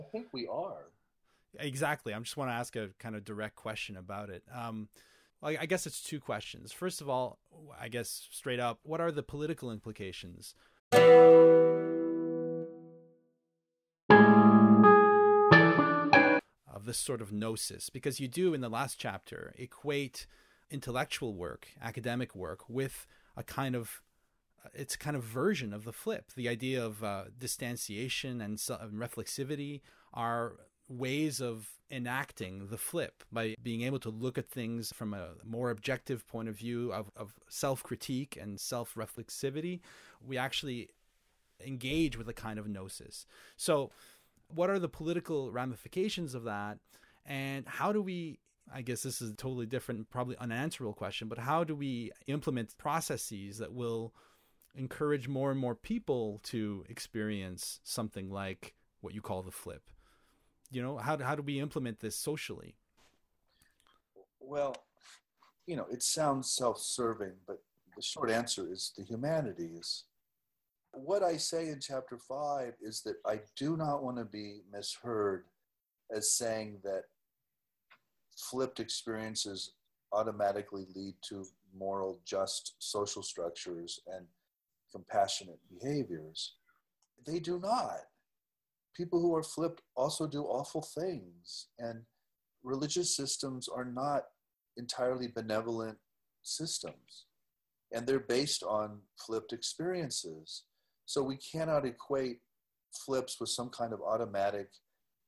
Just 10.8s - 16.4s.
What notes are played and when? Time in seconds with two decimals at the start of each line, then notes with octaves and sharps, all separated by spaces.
10.92 E3 G3 B3
14.10 A2 G3 G#3 G#4
14.84 G#4
15.51 E3 A4 D5
15.79 D4
16.13 D4 D#4 B4 C#5 G5